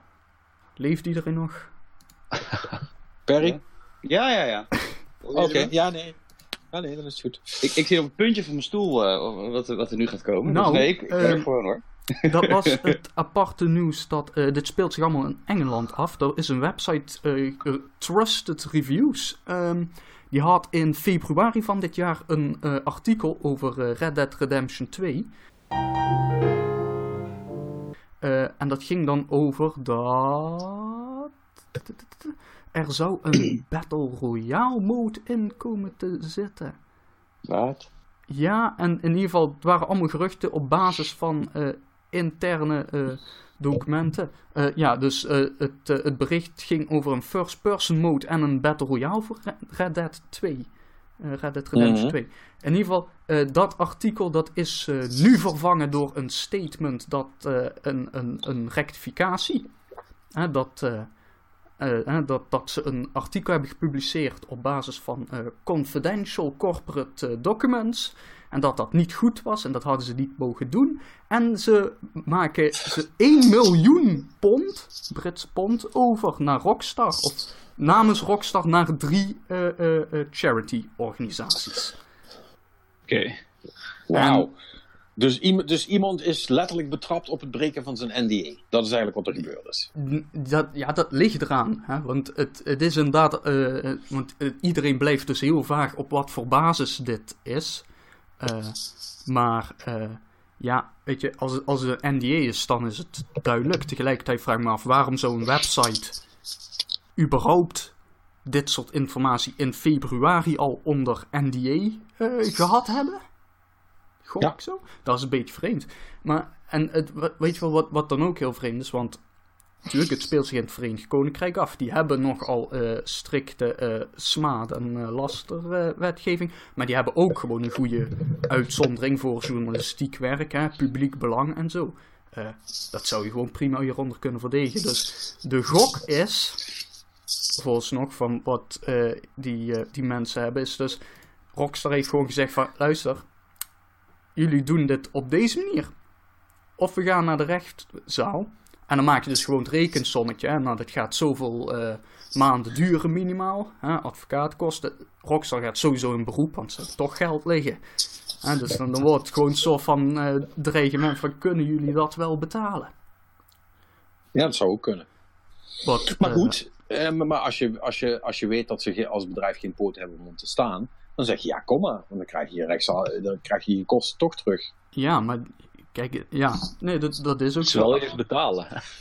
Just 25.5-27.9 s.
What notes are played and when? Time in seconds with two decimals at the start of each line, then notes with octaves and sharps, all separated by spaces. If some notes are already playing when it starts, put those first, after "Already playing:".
25.71 C2 G5 A#5
25.95 G5 A#5
26.06 C3 F3
26.30 A#4
26.42 G2 F4 G#4
26.77 F3
27.12 G2
27.47 D3 F3